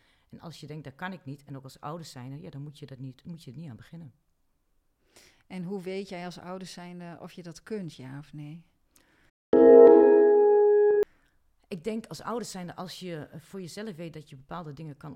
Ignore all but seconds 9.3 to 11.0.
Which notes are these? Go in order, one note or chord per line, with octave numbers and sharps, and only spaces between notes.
C4 E4 G#4 A#4
G#4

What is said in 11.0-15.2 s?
Ik denk als ouders zijnde, als je voor jezelf weet dat je bepaalde dingen kan